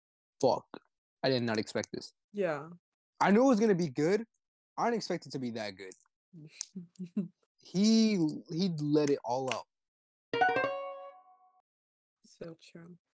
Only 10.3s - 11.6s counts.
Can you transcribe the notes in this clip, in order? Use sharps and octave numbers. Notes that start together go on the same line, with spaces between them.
A#4
F#5
A#4
C5
C#5